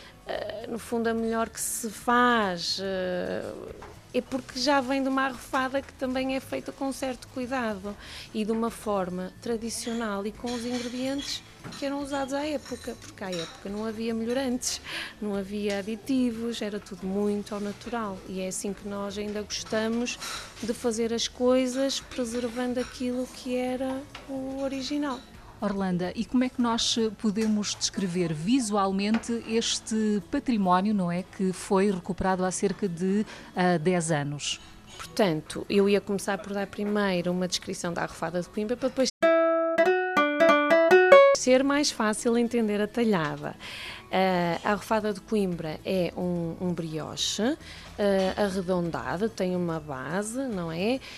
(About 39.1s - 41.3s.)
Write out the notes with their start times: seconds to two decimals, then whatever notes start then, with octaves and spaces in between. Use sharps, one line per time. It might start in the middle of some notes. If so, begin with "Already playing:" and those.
39.22 E4
39.78 E4
39.85 F#4
40.17 D4
40.40 E4
40.49 D4
40.70 E4
40.91 F#4
41.12 C#5